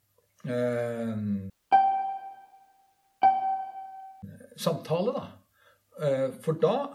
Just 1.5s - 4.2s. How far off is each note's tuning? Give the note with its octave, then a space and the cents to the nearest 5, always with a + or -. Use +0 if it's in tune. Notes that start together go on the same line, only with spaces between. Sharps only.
G5 -15
G5 -30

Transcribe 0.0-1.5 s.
eh,